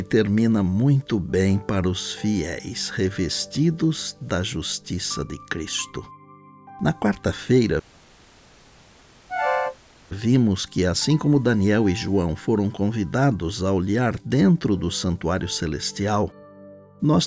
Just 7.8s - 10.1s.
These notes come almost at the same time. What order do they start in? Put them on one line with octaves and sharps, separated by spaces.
F#5 F5 A5 D5 C5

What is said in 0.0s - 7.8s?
termina muito bem para os fiéis revestidos da justiça de Cristo. Na quarta-feira,